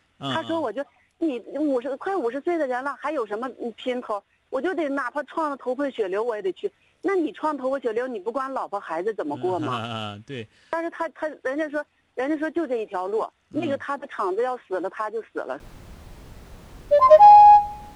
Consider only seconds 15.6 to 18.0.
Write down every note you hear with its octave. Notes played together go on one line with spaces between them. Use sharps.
D5
C6
D#5
G#5